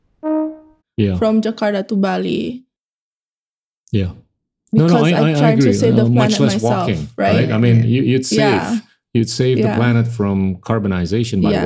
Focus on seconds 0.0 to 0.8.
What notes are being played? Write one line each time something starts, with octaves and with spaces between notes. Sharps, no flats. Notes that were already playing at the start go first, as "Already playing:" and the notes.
D#4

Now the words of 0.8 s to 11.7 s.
yeah. from Jakarta to Bali Yeah. Because no, no, I, I trying agree. to save the Uh, planet much less myself, walking, right? I mean, you, you'd save Yeah. you'd save the planet from carbonization by Yeah.